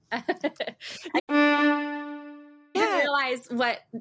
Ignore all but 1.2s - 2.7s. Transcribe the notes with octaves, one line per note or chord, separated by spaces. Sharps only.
D4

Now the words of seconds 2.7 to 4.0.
didn't realize what